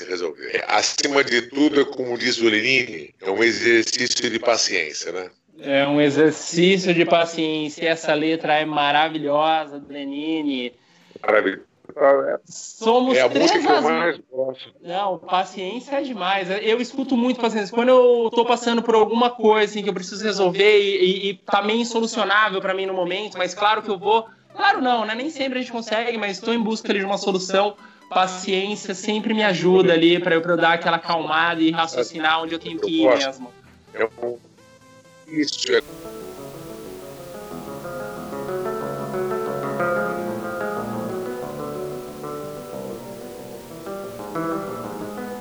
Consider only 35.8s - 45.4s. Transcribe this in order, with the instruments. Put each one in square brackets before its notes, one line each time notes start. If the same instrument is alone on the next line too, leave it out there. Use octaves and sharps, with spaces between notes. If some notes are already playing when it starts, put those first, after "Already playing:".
Already playing: [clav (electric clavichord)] D3
E3
A3
F#2
C#3
E3
A3
F#2
C#3
F3
G#3
E2
C#3
F3
G#3
E2
C#3
F#3
A3
C#2
C#3
F#3
A3
C#2
C#3
F3
G#3
A#1
A2
F3
G#3
A#1
A2
F#3
B3
D2
D3
F#3
B3
D2
D3
G3
B3
C2
A#2
G3
B3
C2
A#2
E3
G3
A#1
G#2
E3
G3
A#1
G#2
G#3
B3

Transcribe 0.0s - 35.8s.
resolver. Acima de tudo, como diz o Lenine, é um exercício de paciência, né? É um exercício de paciência. Essa letra é maravilhosa do Lenine. Somos é a três música que eu mais gosto. Não, paciência é demais. Eu escuto muito paciência. Quando eu tô passando por alguma coisa assim, que eu preciso resolver e, e, e tá meio insolucionável para mim no momento, mas claro que eu vou. Claro, não, né? Nem sempre a gente consegue, mas estou em busca de uma solução. Paciência sempre me ajuda ali para eu, eu dar aquela acalmada e raciocinar onde eu tenho que ir mesmo. É isso, é